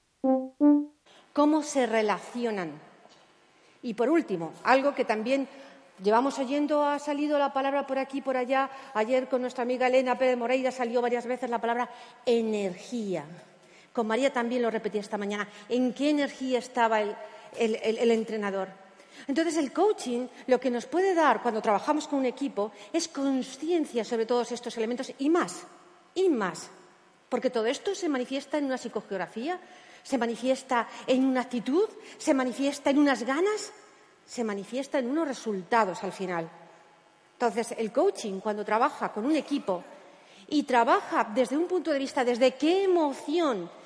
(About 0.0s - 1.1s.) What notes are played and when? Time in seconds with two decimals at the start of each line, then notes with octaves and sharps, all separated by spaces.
0.24 C4
0.61 D4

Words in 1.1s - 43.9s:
cómo se relacionan. Y por último, algo que también Llevamos oyendo, ha salido la palabra por aquí, por allá. Ayer con nuestra amiga Elena Pérez Moreira salió varias veces la palabra energía. Con María también lo repetí esta mañana. ¿En qué energía estaba el entrenador? Entonces, el coaching lo que nos puede dar cuando trabajamos con un equipo es conciencia sobre todos estos elementos y más, y más. Porque todo esto se manifiesta en una psicogeografía, se manifiesta en una actitud, se manifiesta en unas ganas, se manifiesta en unos resultados al final. Entonces, el coaching, cuando trabaja con un equipo y trabaja desde un punto de vista, desde qué emoción